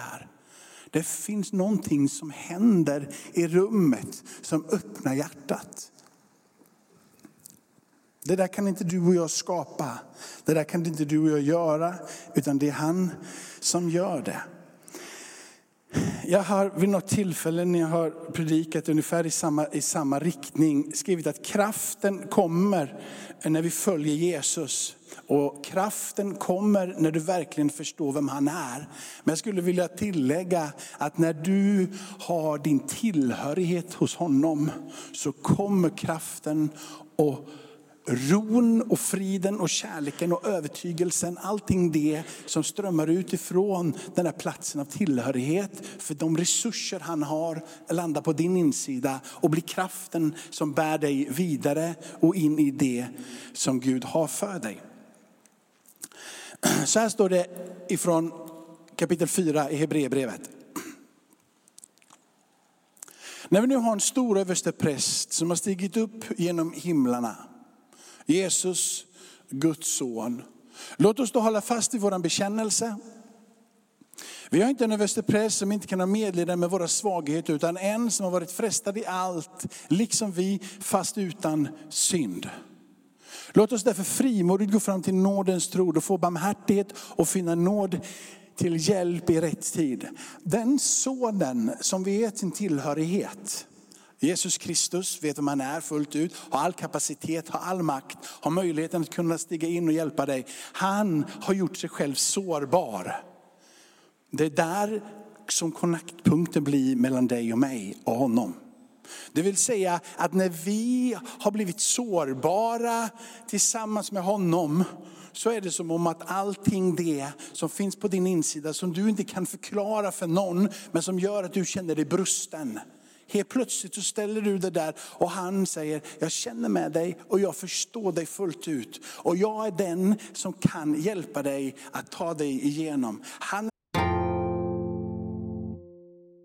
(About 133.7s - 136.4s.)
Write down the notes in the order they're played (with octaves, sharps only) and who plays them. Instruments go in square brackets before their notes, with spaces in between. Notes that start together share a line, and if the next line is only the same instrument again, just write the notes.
[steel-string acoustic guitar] F2 A2 G5 [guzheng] F3 A#4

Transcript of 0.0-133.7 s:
här. Det finns någonting som händer i rummet som öppnar hjärtat. Det där kan inte du och jag skapa. Det där kan inte du och jag göra, utan det är han som gör det. Jag har vid något tillfälle när jag har predikat ungefär i samma, i samma riktning skrivit att kraften kommer när vi följer Jesus. Och kraften kommer när du verkligen förstår vem han är. Men jag skulle vilja tillägga att när du har din tillhörighet hos honom så kommer kraften och ron och friden och kärleken och övertygelsen, allting det som strömmar utifrån den här platsen av tillhörighet. För de resurser han har landar på din insida och blir kraften som bär dig vidare och in i det som Gud har för dig. Så här står det ifrån kapitel 4 i Hebreerbrevet. När vi nu har en stor överstepräst som har stigit upp genom himlarna Jesus, Guds son. Låt oss då hålla fast i vår bekännelse. Vi har inte en överstepräst som inte kan ha medlidande med våra svagheter, utan en som har varit frestad i allt, liksom vi, fast utan synd. Låt oss därför frimodigt gå fram till nådens tro och få barmhärtighet och finna nåd till hjälp i rätt tid. Den sonen som vet sin tillhörighet, Jesus Kristus vet vem han är fullt ut, har all kapacitet, har all makt, har möjligheten att kunna stiga in och hjälpa dig. Han har gjort sig själv sårbar. Det är där som kontaktpunkten blir mellan dig och mig och honom. Det vill säga att när vi har blivit sårbara tillsammans med honom så är det som om att allting det som finns på din insida som du inte kan förklara för någon men som gör att du känner dig brusten. Helt plötsligt så ställer du det där och han säger, jag känner med dig och jag förstår dig fullt ut. Och jag är den som kan hjälpa dig att ta dig igenom. Han